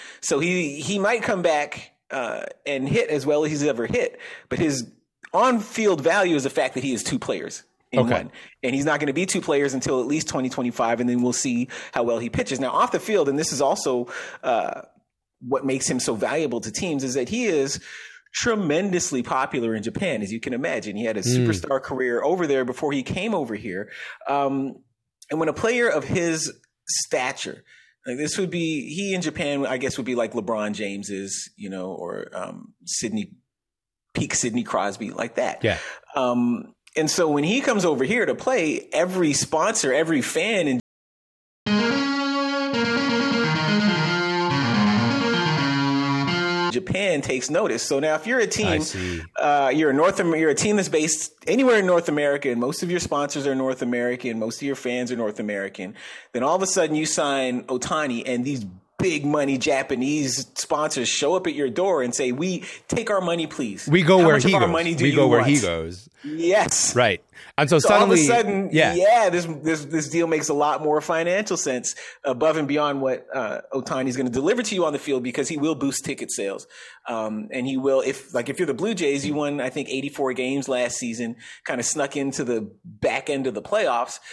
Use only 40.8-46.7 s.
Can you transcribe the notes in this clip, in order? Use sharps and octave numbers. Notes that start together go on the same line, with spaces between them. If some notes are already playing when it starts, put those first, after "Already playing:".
G#3
A#3
C#4
A#3
A#3
C#4
A#3
C#4
A#3
D#3
D#3
G#3
G#3
F3
D#3
F3
C#3
A#2
G#2
G#2
A#2
C#4
A#3
F3
D#3
C#3
F3